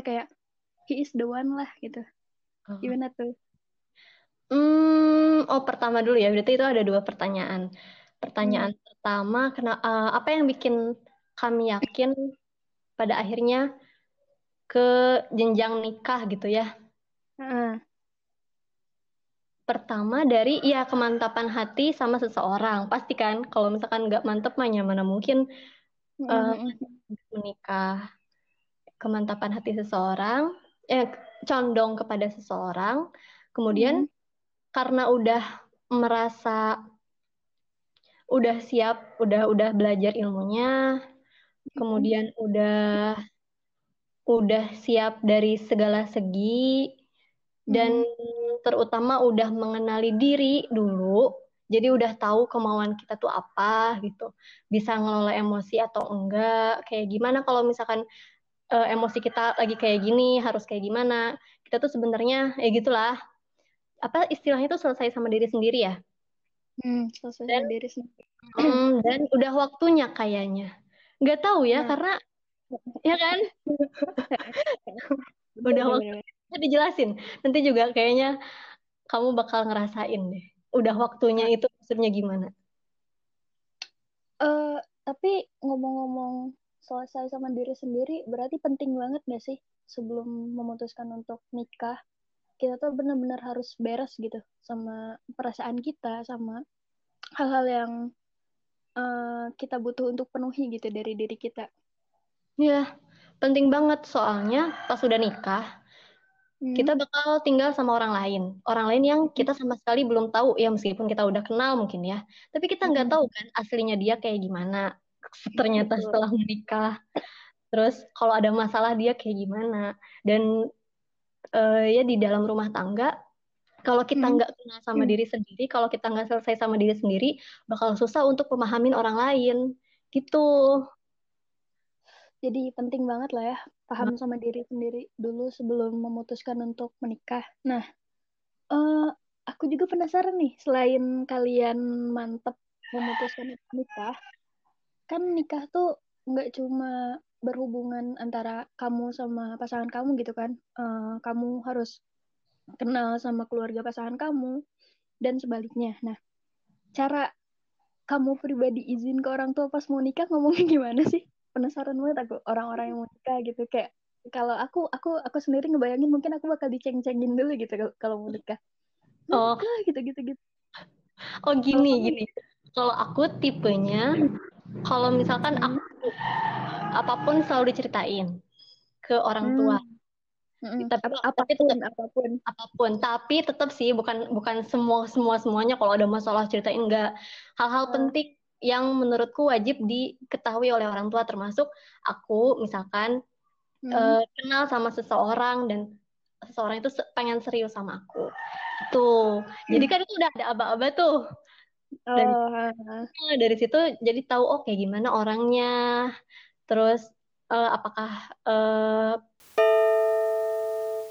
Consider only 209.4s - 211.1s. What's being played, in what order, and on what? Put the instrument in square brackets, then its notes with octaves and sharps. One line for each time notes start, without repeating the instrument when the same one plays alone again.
[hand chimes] A4 E5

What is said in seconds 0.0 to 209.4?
kayak he is the one lah gitu. Oh. gimana tuh? Hmm oh pertama dulu ya. Berarti itu ada dua pertanyaan. Pertanyaan hmm. pertama kena uh, apa yang bikin kami yakin pada akhirnya ke jenjang nikah gitu ya? Hmm pertama dari ya kemantapan hati sama seseorang. Pasti kan kalau misalkan nggak mantep mah mana mungkin uh, menikah. Kemantapan hati seseorang eh condong kepada seseorang. Kemudian mm. karena udah merasa udah siap udah udah belajar ilmunya kemudian udah udah siap dari segala segi dan hmm. terutama udah mengenali diri dulu jadi udah tahu kemauan kita tuh apa gitu. Bisa ngelola emosi atau enggak kayak gimana. Kalau misalkan uh, emosi kita lagi kayak gini harus kayak gimana kita tuh sebenarnya ya gitulah. Apa istilahnya tuh selesai sama diri sendiri ya? Hmm, selesai dan, sama diri sendiri. Mm, dan udah waktunya kayaknya. Nggak tahu ya nah. karena ya kan? Udah waktu dijelasin. Nanti juga kayaknya kamu bakal ngerasain deh. Udah waktunya itu maksudnya gimana? Uh, tapi ngomong-ngomong selesai sama diri sendiri, berarti penting banget gak sih sebelum memutuskan untuk nikah? Kita tuh benar-benar harus beres gitu sama perasaan kita, sama hal-hal yang uh, kita butuh untuk penuhi gitu dari diri kita. Ya, penting banget soalnya pas udah nikah, hmm. kita bakal tinggal sama orang lain. Orang lain yang kita sama sekali belum tahu ya meskipun kita udah kenal mungkin ya. Tapi kita nggak hmm. tahu kan aslinya dia kayak gimana. Ternyata Betul. setelah menikah. Terus kalau ada masalah dia kayak gimana. Dan uh, ya di dalam rumah tangga kalau kita hmm. nggak hmm. kenal sama hmm. diri sendiri, kalau kita nggak selesai sama diri sendiri, bakal susah untuk memahamin orang lain, gitu. Jadi penting banget lah ya paham sama diri sendiri dulu sebelum memutuskan untuk menikah. Nah, uh, aku juga penasaran nih, selain kalian mantep memutuskan untuk menikah, kan nikah tuh nggak cuma berhubungan antara kamu sama pasangan kamu gitu kan. Uh, kamu harus kenal sama keluarga pasangan kamu dan sebaliknya. Nah, cara kamu pribadi izin ke orang tua pas mau nikah ngomongnya gimana sih? Penasaran banget aku orang-orang yang mau nikah gitu. Kayak kalau aku aku aku sendiri ngebayangin mungkin aku bakal diceng-cengin dulu gitu kalau mau nikah. Oh. Gitu gitu gitu. Oh gini oh, gini. Kalau aku tipenya kalau misalkan hmm. aku apa pun selalu diceritain ke orang tua. Hmm. Mm, tapi, apa pun, tapi tetap, apa pun apa pun. Tapi tetap sih bukan bukan semua semua semuanya. Kalau ada masalah ceritain enggak hal-hal hmm. penting yang menurutku wajib diketahui oleh orang tua termasuk aku misalkan hmm. uh, kenal sama seseorang dan seseorang itu pengen serius sama aku itu hmm. jadi kan itu udah ada aba-aba tuh dan oh. dari situ jadi tahu oh kayak gimana orangnya terus uh, apakah uh,